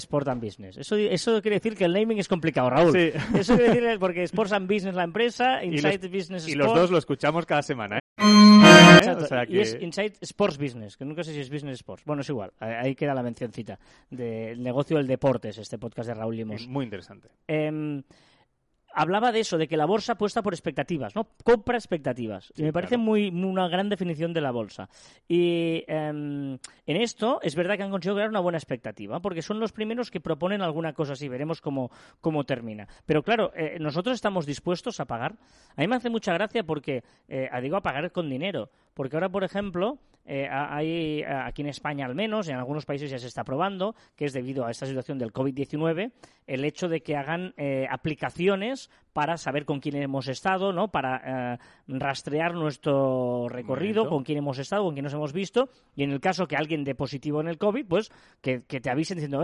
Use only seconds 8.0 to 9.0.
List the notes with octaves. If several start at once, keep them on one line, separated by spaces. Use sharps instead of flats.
G#3 C6
E3 F3 D#4 F4 D#5 G6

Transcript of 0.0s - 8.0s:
Sports and Business. Eso, eso quiere decir que el naming es complicado, Raúl. Sí. Eso quiere decir porque Sports and Business la empresa, Insight Business Sports. Y los dos lo escuchamos cada semana,